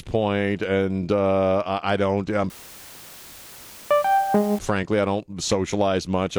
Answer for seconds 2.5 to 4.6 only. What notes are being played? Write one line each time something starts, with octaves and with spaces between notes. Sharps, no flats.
D5
G5
G#3